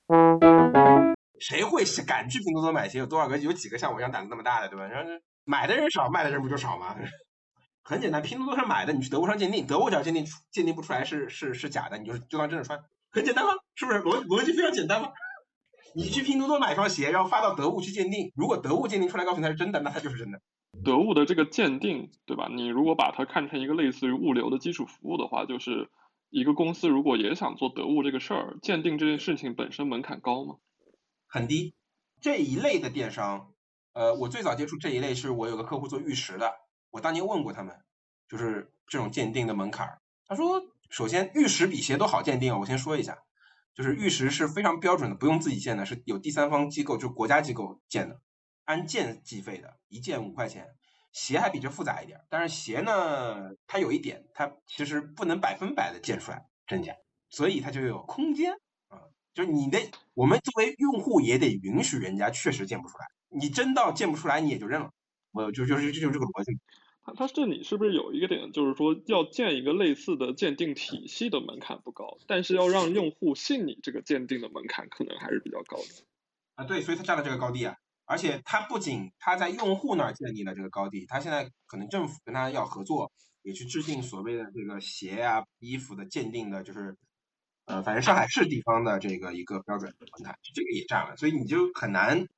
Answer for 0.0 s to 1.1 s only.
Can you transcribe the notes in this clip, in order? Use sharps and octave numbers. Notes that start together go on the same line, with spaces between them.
E3
E3 E4
B3
C#3 C#4
C#4
E4